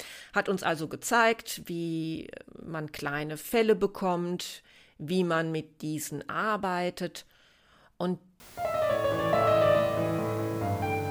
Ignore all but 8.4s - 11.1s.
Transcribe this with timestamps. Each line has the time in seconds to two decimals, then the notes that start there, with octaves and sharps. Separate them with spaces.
8.57 F5
8.65 E5
8.74 D#5
8.82 D5
8.89 A2 C#5
9.04 C#5
9.12 E3
9.19 D5
9.33 A2 E5
9.47 D#5
9.54 E3
9.61 D5
9.75 A2 D#5
9.97 E3
10.18 A2
10.39 E3
10.61 G2 F5
10.82 D3 G5